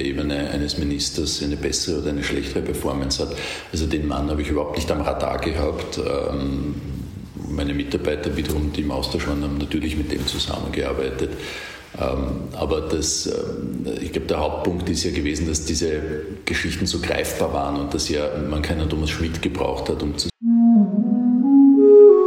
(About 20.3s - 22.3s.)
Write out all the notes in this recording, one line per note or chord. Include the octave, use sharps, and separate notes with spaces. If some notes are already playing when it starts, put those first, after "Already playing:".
A#3
G#3
F#3
G#3
B3
C#4
G#4
F#4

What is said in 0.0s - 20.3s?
Ebene eines Ministers eine bessere oder eine schlechtere Performance hat. Also den Mann habe ich überhaupt nicht am Radar gehabt. Ähm, meine Mitarbeiter wiederum, die im Austausch waren, haben natürlich mit dem zusammengearbeitet. Ähm, aber das, ähm, ich glaube, der Hauptpunkt ist ja gewesen, dass diese Geschichten so greifbar waren und dass ja man keinen Thomas Schmidt gebraucht hat, um zu